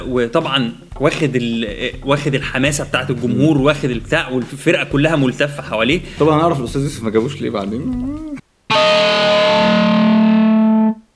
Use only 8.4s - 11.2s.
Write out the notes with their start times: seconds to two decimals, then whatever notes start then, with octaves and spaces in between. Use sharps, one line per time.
8.71 A3 D#5